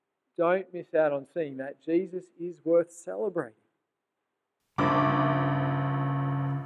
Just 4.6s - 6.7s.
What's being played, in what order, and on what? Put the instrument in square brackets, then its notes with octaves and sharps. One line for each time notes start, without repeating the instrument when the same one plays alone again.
[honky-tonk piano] A#1 G2 D6 [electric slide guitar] C#3 E5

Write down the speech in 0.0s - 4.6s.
don't miss out on seeing that Jesus is worth celebrating.